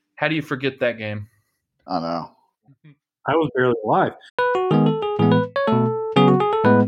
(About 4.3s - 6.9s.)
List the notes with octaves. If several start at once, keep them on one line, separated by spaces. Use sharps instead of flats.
B4
F#4
D#3 G#3 B3 G#4
A4
G#4
A2 E3 G#3 B3 G#4
B4
C#5
B2 A3 A4
C#3 F#3 B3 G#4
F#4
G#4
A4
A2 G#3 B3 B4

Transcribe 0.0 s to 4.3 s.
How do you forget that game? I know. I was barely alive.